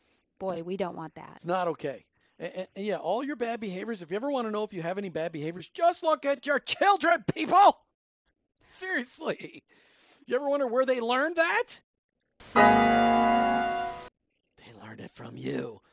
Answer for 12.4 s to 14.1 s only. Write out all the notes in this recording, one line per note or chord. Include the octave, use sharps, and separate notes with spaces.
G#1 A#3 F#4 G#4 B4 D#5 F5 D#6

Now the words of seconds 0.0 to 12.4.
Boy, we don't want that. It's not okay. And, and yeah, all your bad behaviors. If you ever want to know if you have any bad behaviors, just look at your children, people. Seriously. You ever wonder where they learned that?